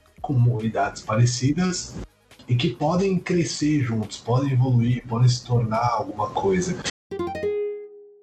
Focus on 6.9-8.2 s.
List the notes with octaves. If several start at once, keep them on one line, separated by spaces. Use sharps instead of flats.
G4
F4
G5
D#5
G#4